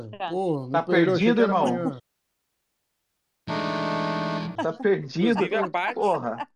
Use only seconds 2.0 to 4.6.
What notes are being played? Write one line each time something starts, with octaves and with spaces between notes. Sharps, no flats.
E3 G#3 A3 D4 D#4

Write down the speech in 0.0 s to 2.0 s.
quinta. Pô, tá perdido, irmão?